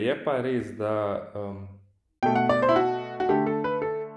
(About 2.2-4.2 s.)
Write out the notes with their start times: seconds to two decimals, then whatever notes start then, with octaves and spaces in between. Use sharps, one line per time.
2.23 B2 A3 G5
2.35 F#5
2.49 D5
2.62 C5
2.69 E4
2.76 F#4
3.20 F#4
3.29 D3 A3 G4
3.46 A4
3.64 B4
3.82 A4